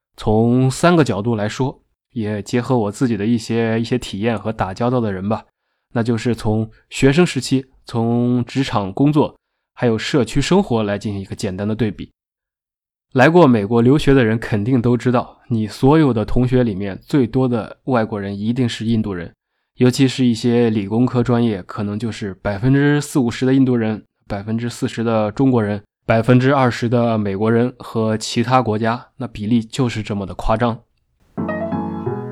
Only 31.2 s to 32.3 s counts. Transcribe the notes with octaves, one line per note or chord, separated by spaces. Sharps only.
F#2 E3 A3
D#5
E5
F#2 E3 A3 G#5
B2 G#3